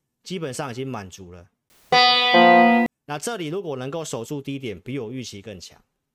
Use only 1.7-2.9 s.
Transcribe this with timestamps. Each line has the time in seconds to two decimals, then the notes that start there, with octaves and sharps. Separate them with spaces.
1.92 B3
2.34 F3 A#3